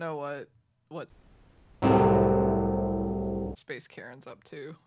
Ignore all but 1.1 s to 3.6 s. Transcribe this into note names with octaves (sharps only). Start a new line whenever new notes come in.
C2 A2 C3 F#3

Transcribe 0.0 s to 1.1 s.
know what what